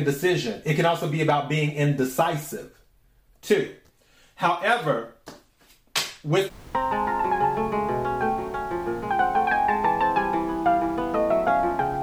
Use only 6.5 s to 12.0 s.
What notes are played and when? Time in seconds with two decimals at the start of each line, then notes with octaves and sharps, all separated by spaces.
6.75 C4 A#5
6.91 G#3 A5
7.07 F4 A#5
7.19 F#3 A5
7.31 G#5
7.40 C#3 A5
7.57 A3
7.72 G#3
7.89 B2
8.05 C#4
8.21 A3 G5
8.38 F#3
8.54 C#4
8.71 F3
8.86 A#2
9.02 G#3
9.11 G5
9.19 C4 F#5
9.35 A3 G5
9.47 G5
9.51 D#4 G#5
9.68 G#3 A5
9.84 E3 A5
10.01 C4 A5
10.16 G3 G#5
10.33 E3
10.49 B3
10.66 G3 F5
10.81 E3
10.98 B3
11.14 A3 D#5
11.30 F#3 E5
11.47 C#4 F5
11.63 F3
11.79 C#3 G5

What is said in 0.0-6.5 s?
a decision. It can also be about being indecisive, too. However, with